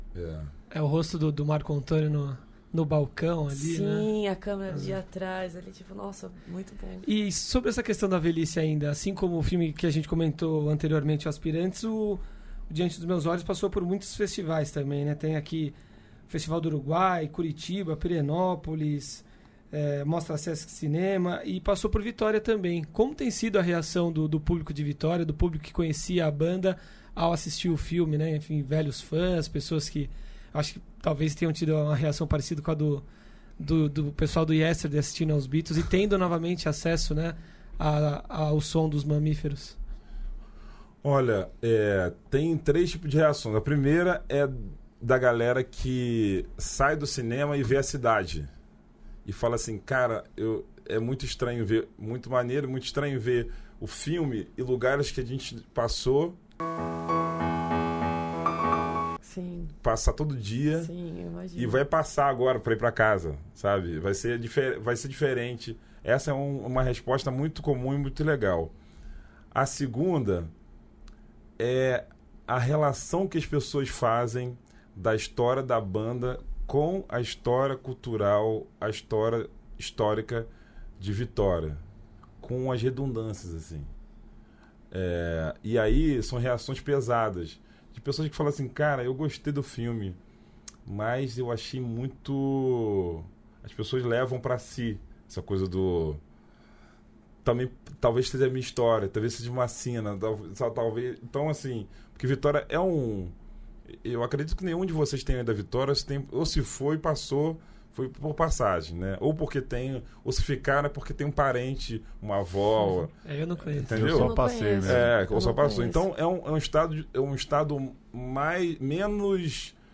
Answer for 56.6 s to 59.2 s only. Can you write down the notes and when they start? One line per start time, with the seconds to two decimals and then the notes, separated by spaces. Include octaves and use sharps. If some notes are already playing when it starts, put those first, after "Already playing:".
Already playing: E3 C#6
56.78 E2
57.09 E3 C#6
57.40 E2
57.71 E2
58.02 E2
58.33 E3
58.46 D6
58.59 E2 C#6
58.72 D6
58.95 C#6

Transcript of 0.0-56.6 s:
É. É o rosto do, do Marco Antônio no, no balcão ali, né? Sim, a câmera de atrás ali, tipo, nossa, muito bom. E sobre essa questão da velhice ainda, assim como o filme que a gente comentou anteriormente, o Aspirantes, o, o Diante dos Meus Olhos passou por muitos festivais também, né? Tem aqui o Festival do Uruguai, Curitiba, Pirenópolis, é, Mostra Sesc Cinema e passou por Vitória também. Como tem sido a reação do, do público de Vitória, do público que conhecia a banda ao assistir o filme, né? Enfim, velhos fãs, pessoas que Acho que talvez tenham tido uma reação parecida com a do, do, do pessoal do Yesterday assistindo aos Beatles e tendo novamente acesso né, a, ao som dos mamíferos. Olha, é, tem três tipos de reações. A primeira é da galera que sai do cinema e vê a cidade. E fala assim, cara, eu, é muito estranho ver, muito maneiro, muito estranho ver o filme e lugares que a gente passou,